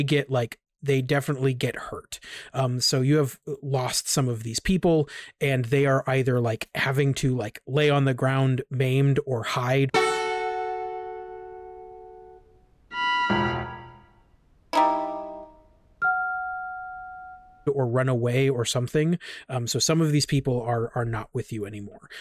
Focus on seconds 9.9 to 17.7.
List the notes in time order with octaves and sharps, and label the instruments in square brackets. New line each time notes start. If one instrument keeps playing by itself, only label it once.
[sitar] F#4 A4
[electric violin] B5 F6
[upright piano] E1 C#2
[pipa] G3 D#4 E4
[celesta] F#5 F6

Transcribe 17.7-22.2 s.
or run away, or something. Um, so some of these people are are not with you anymore.